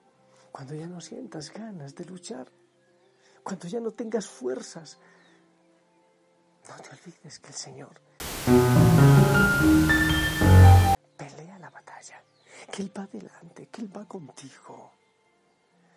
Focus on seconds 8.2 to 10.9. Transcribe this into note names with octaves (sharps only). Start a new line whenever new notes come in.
B2
A1
C#3
G3
F6
D#2
A6
G7
F#1
G5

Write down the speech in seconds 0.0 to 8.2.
Cuando ya no sientas ganas de luchar, cuando ya no tengas fuerzas, no te olvides que el Señor